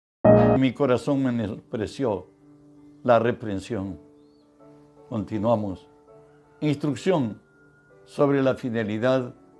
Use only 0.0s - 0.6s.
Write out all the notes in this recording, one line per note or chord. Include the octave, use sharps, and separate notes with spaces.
A#1 A#2 G#3 D#5